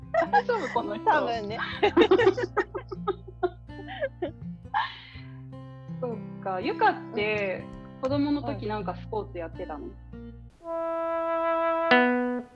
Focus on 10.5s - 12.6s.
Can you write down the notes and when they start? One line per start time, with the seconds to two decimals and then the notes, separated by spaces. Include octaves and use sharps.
10.63 E4
11.91 B3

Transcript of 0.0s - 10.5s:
大丈夫この人。多分ね。そうか。ゆかって子供の時なんかスポーツやってたの？